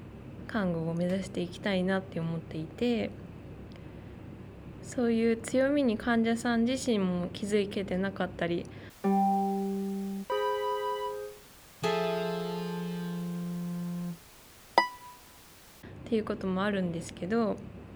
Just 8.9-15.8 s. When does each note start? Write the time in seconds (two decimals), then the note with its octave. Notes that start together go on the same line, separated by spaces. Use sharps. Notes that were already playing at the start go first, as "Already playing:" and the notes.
9.04 G3
10.30 G#4 C5 B5
11.83 F3 G#4 A4 E5
14.78 B5